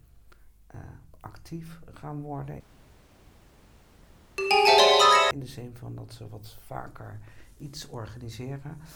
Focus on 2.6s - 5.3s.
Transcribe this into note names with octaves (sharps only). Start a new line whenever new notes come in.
G4
G#4 G5 G#5
C5 E5 F#5 G#5 A5
C#5 D5 E5 C6
B5 D#6 E6 A6
G#6 A#6 C#7 E7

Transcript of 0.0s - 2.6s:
eh, actief gaan worden.